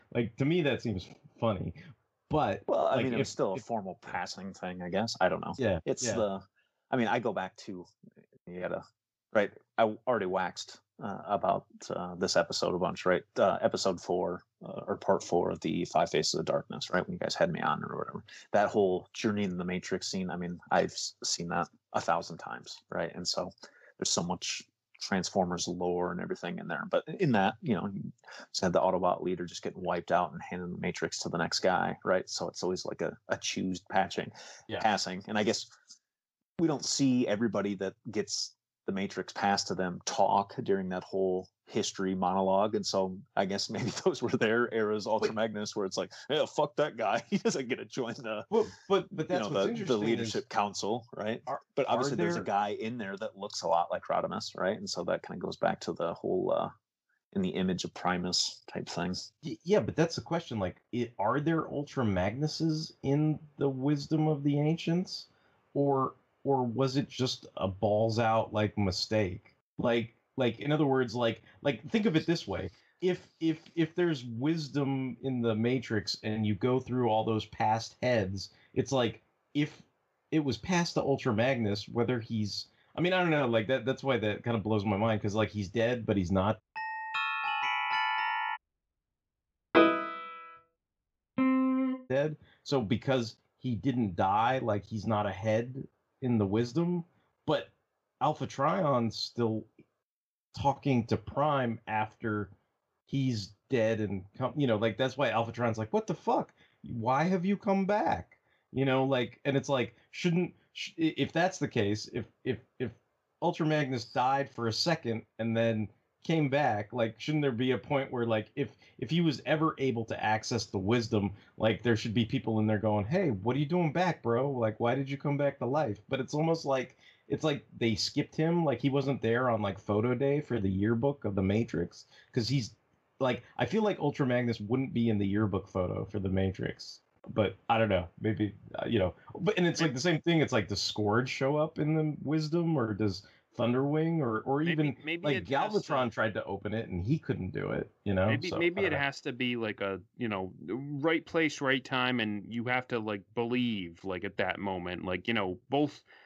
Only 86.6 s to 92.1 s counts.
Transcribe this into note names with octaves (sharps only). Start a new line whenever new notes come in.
A5 A#6
C#6 E6 F6 A6 D#7 E7
G#5 A5 D#7 F#7
B5 B6 C#7 D7 F#7
A5 B5 F6 A6 C#7 F#7
A#5 A#6
E4 B4 D#5
C4